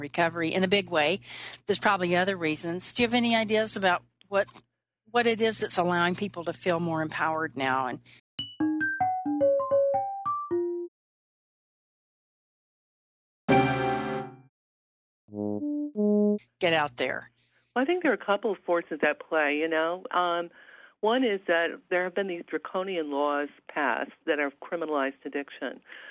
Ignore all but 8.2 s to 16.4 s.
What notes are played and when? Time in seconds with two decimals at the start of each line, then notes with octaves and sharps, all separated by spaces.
8.39 F#7
8.60 D#4
8.81 G6
9.00 F#5
9.26 D4
9.41 C#5
9.59 C6
9.71 C#5
9.94 G5
10.26 D6
10.51 F4
13.48 D2 C3 C#4 G4 G5 D7
15.31 G#2
15.60 D4
15.97 G#3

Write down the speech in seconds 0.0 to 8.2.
recovery in a big way. There's probably other reasons. Do you have any ideas about what what it is that's allowing people to feel more empowered now and